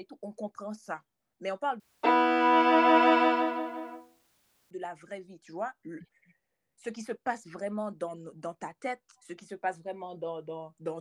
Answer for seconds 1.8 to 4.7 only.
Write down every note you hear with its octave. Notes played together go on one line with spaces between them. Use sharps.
B3 E4